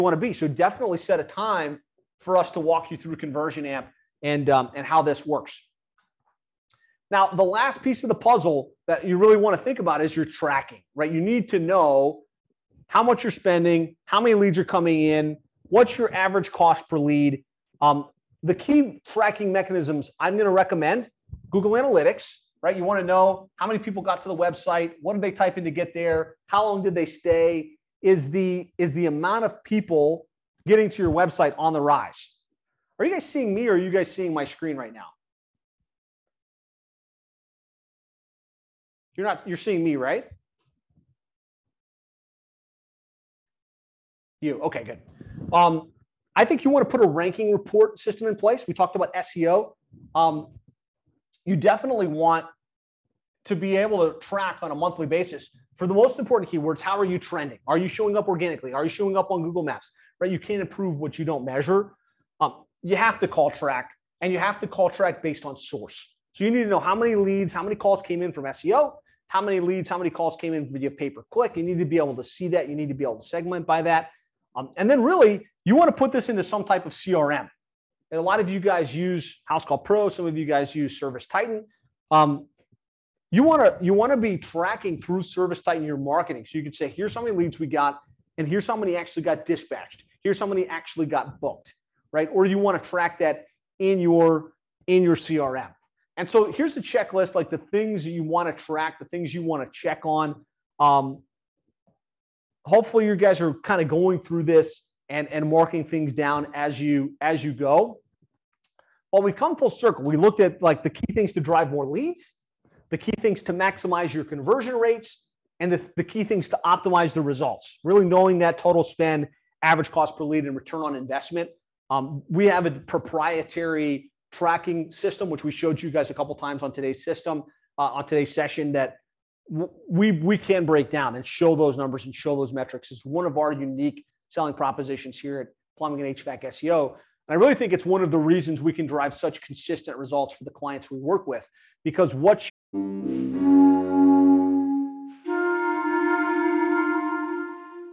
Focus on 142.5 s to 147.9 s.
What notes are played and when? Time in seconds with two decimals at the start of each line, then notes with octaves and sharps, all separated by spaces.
142.73 G2
143.02 C2
143.33 F#2 C#4
145.25 D#4 F4